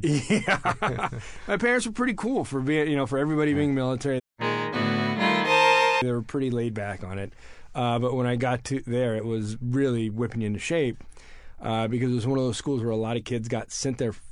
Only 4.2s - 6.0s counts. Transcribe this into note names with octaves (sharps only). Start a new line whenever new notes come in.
A#2 D#3 G#3
A2 D3 B3 E4 F#4
D#3 G3 A3 E4 F4
A#4 C5 A5 D#6